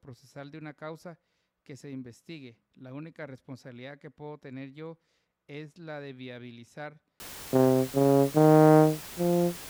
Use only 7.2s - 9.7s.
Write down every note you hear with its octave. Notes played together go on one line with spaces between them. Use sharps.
C3
C#3
D#3
F3